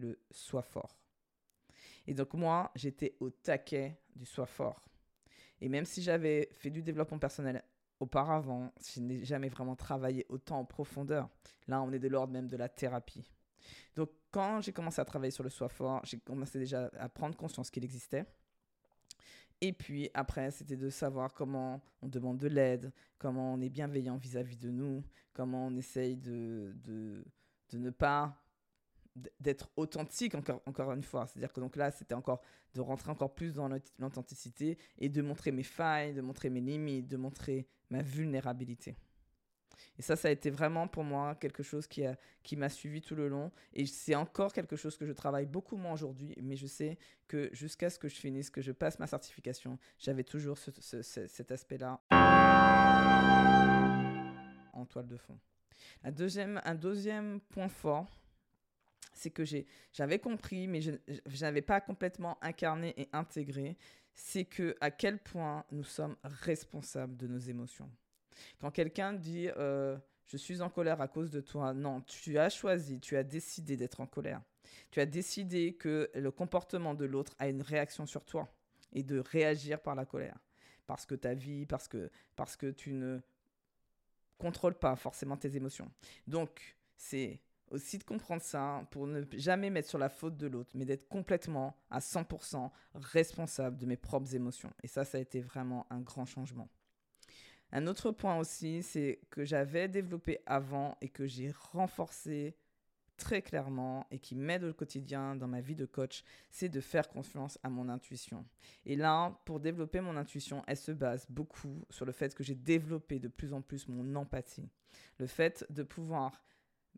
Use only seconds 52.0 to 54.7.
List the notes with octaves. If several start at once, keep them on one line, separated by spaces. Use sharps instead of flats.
C2 F2 C#5 G5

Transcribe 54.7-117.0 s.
en toile de fond. La deuxième, un deuxième point fort, c'est que j'avais compris, mais je, n'avais pas complètement incarné et intégré, c'est que à quel point nous sommes responsables de nos émotions. Quand quelqu'un dit euh, je suis en colère à cause de toi. Non, tu as choisi, tu as décidé d'être en colère. Tu as décidé que le comportement de l'autre a une réaction sur toi et de réagir par la colère. Parce que ta vie, parce que, parce que tu ne contrôles pas forcément tes émotions. Donc, c'est aussi de comprendre ça pour ne jamais mettre sur la faute de l'autre, mais d'être complètement à 100% responsable de mes propres émotions. Et ça, ça a été vraiment un grand changement. Un autre point aussi, c'est que j'avais développé avant et que j'ai renforcé très clairement et qui m'aide au quotidien dans ma vie de coach, c'est de faire confiance à mon intuition. Et là, pour développer mon intuition, elle se base beaucoup sur le fait que j'ai développé de plus en plus mon empathie. Le fait de pouvoir